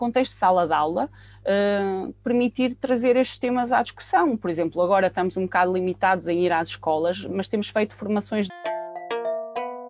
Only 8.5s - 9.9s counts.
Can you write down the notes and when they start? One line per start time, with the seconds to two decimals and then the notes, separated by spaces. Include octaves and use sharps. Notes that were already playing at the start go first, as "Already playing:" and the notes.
Already playing: F4
8.64 F3 E5
8.96 F5
9.11 A#3
9.25 E5
9.56 B3 F5